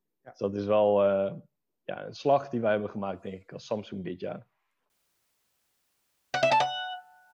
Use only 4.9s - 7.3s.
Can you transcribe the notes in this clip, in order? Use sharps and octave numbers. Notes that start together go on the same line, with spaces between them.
F#5
E5
A5
F#5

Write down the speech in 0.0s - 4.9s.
Ja. Dus dat is wel uh, ja, een slag die wij hebben gemaakt, denk ik, als Samsung dit jaar.